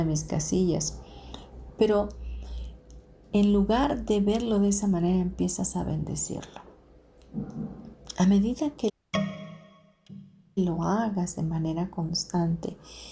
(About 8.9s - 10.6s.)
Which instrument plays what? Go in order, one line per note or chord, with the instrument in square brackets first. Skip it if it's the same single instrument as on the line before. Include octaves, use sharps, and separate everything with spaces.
[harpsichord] D#5 C#6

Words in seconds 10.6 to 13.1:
lo hagas de manera constante,